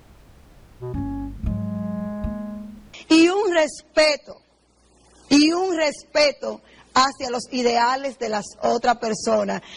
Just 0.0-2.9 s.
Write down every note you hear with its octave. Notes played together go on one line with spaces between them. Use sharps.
B2
G1 A#3 C#4
G#2 F#3 G#3
A#3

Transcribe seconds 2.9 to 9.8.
y un respeto y un respeto hacia los ideales de las otras personas.